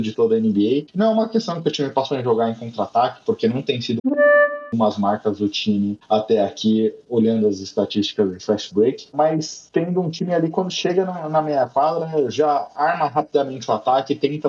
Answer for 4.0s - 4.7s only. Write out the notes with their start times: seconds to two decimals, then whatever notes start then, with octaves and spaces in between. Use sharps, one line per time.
4.05 C4
4.10 D4
4.16 D5